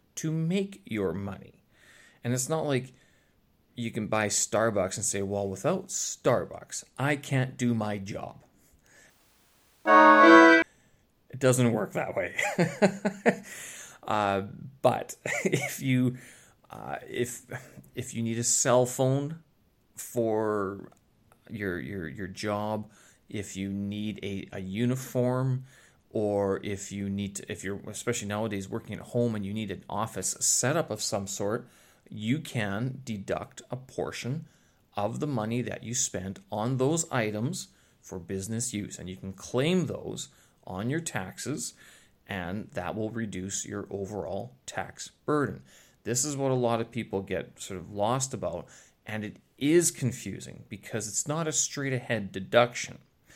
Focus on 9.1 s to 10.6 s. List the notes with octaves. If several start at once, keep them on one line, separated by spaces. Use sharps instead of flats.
A3 D#4 C#5 F#5
E4 B4 G6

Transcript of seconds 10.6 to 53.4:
It doesn't work that way. uh, but if you uh, if if you need a cell phone for your your your job, if you need a, a uniform, or if you need to, if you're especially nowadays working at home and you need an office setup of some sort, you can deduct a portion of the money that you spent on those items for business use, and you can claim those on your taxes, and that will reduce your overall tax burden. This is what a lot of people get sort of lost about, and it is confusing because it's not a straight ahead deduction.